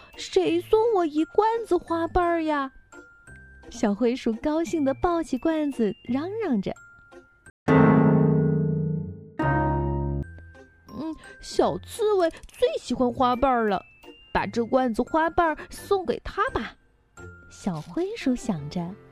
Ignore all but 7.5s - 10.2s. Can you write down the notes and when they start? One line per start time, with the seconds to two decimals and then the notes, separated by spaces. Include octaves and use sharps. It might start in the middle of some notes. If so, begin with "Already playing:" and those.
7.68 F#2 D#3 G#3 A3 C4
9.39 C#2 D#4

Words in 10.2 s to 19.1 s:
嗯，小刺猬最喜欢花瓣了，把这罐子花瓣送给他吧。小灰鼠想着，